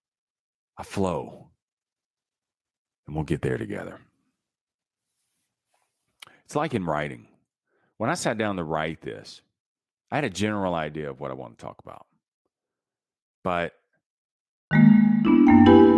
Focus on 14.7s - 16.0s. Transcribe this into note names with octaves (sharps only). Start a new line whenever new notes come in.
D#3 G#3 A#3
B3 D4 E4
F#2 A#3 G5
E4 G4 B4 G#5 B5